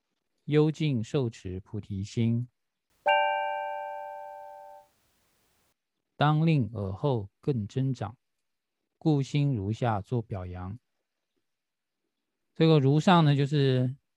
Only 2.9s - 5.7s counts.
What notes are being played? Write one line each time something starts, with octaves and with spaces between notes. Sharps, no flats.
D5 G5 A5 G6 D7 F7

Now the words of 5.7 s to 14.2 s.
当令尔后更增长。故心如下做表扬。这个如上呢，就是